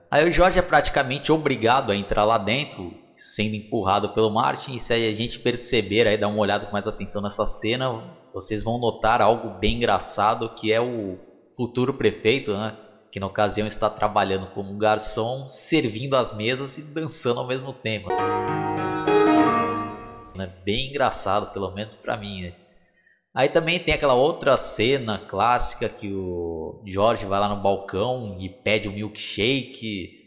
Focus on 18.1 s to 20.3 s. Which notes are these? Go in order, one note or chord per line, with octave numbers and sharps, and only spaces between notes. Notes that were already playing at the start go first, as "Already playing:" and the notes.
Already playing: F#4 A#4
G#2
D#3
F#3
F#3 D#4 G#4
A#3 D#4
G#2 G#3
A#3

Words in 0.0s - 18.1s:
Aí o Jorge é praticamente obrigado a entrar lá dentro, sendo empurrado pelo Martin. E se a gente perceber aí, dar uma olhada com mais atenção nessa cena, vocês vão notar algo bem engraçado que é o futuro prefeito, né? Que na ocasião está trabalhando como garçom, servindo as mesas e dançando ao mesmo tempo,